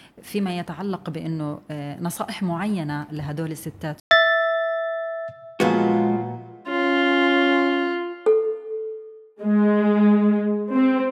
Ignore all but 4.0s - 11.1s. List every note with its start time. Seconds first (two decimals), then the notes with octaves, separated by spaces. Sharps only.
4.11 E5 A6
5.60 A#2 F3 F#3 G#3 B3 F4 F#4
6.68 C#4 F4
8.26 A4
9.42 G#3
10.73 C4